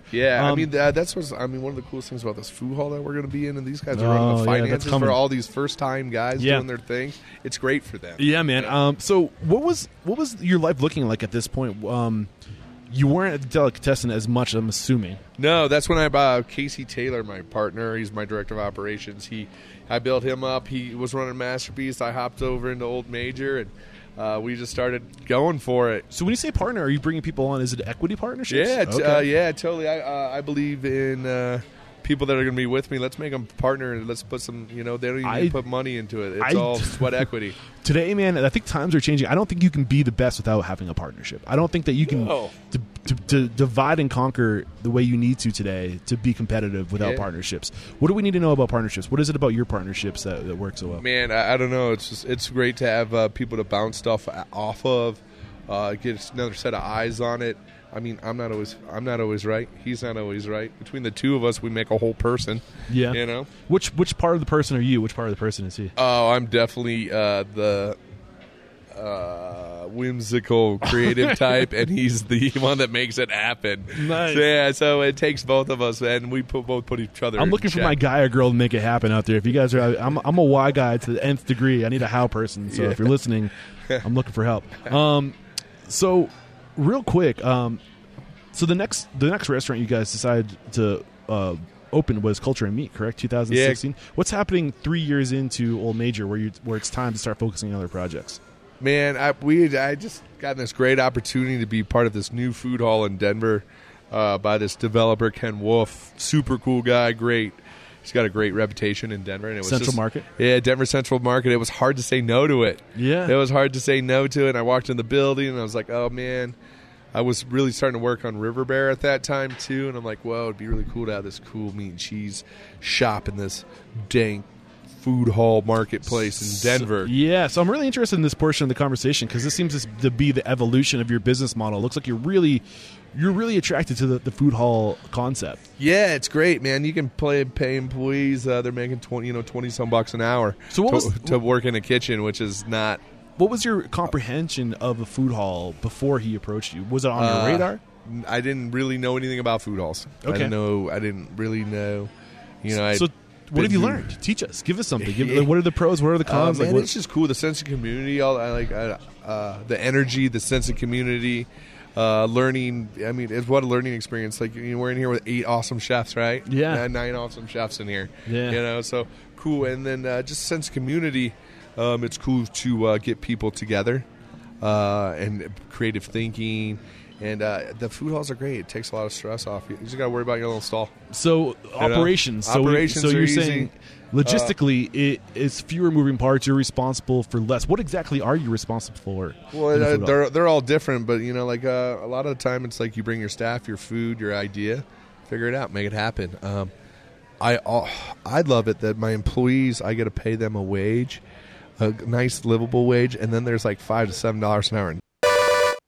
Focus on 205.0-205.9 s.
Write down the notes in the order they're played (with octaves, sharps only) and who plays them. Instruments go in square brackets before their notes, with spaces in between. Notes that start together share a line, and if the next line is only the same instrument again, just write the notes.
[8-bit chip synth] B4 D5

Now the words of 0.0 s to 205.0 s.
Yeah, I Um, mean uh, that's what's I mean one of the coolest things about this food hall that we're going to be in, and these guys are Oh, running the finances coming. for all these first time guys Yeah. doing their thing. It's great for them. Yeah, man. Um, so what was what was your life looking like at this point? Um, you weren't at the delicatessen as much, I'm assuming. No, that's when I uh, Casey Taylor, my partner. He's my director of operations. He, I built him up. He was running masterpiece. I hopped over into Old Major, and uh, we just started going for it. So when you say partner, are you bringing people on? Is it equity partnerships? Yeah, t- Okay. uh, yeah, totally. I uh, I believe in uh, people that are going to be with me. Let's make them partner, and let's put some. You know, they don't even I- put money into it. It's I- all sweat equity. Today, man, I think times are changing. I don't think you can be the best without having a partnership. I don't think that you can No. to, to, to divide and conquer the way you need to today to be competitive without Yeah. partnerships. What do we need to know about partnerships? What is it about your partnerships that, that work so well? Man, I, I don't know. It's just it's great to have uh, people to bounce stuff off of, uh, get another set of eyes on it. I mean, I'm not always I'm not always right. He's not always right. Between the two of us, we make a whole person. Yeah. you know. Which which part of the person are you? Which part of the person is he? Oh, I'm definitely uh, the. Uh, whimsical, creative type, and he's the one that makes it happen. Nice. So, yeah, so it takes both of us, and we put, both put each other. I'm in looking for check. my guy or girl to make it happen out there. If you guys are, I'm, I'm a Y guy to the nth degree. I need a how person. So if you're listening, I'm looking for help. Um, so real quick, um, so the next the next restaurant you guys decided to uh, open was Culture and Meat, correct? 2016. What's happening three years into Old Major, where you where it's time to start focusing on other projects? Man, I, we I just got this great opportunity to be part of this new food hall in Denver uh, by this developer Ken Wolf. Super cool guy, great. He's got a great reputation in Denver, and it was Central just- Market? Yeah, Denver Central Market. It was hard to say no to it. Yeah. it was hard to say no to it. And I walked in the building, and I was like, oh man. I was really starting to work on River Bear at that time too, and I'm like, well, it'd be really cool to have this cool meat and cheese shop in this dank food hall marketplace in Denver. Yeah, so I'm really interested in this portion of the conversation because this seems to be the evolution of your business model. It looks like you're really you're really attracted to the, the food hall concept. Yeah, it's great, man. You can play pay employees; uh, they're making twenty, you know, twenty some bucks an hour So what to, was- to work in a kitchen, which is not. What was your comprehension of a food hall before he approached you? Was it on uh, your radar? I didn't really know anything about food halls. I Okay. didn't know. I didn't really know. You know, I So what have you learned? Teach us. Give us something. Give, like, what are the pros? What are the Uh, cons? man, like, what, it's just cool. The sense of community. All I like uh, uh, the energy, the sense of community. Uh, learning. I mean, it's what a learning experience. Like you know, we're in here with eight awesome chefs, right? Yeah. Uh, nine awesome chefs in here. Yeah. you know, so cool. And then uh, just sense of community. Um, it's cool to uh, get people together uh, and creative thinking. And uh, the food halls are great. It takes a lot of stress off you. You just got to worry about your little stall. so operations. So, we- Operations so are you're easy. saying logistically, it is fewer moving parts. You're responsible for less. What exactly are you responsible for? Well, the uh, hall? they're they're all different, but you know, like uh, a lot of the time, it's like you bring your staff, your food, your idea, figure it out, make it happen. Um, I uh, I love it that my employees, I get to pay them a wage, a nice livable wage, and then there's like five to seven dollars an hour in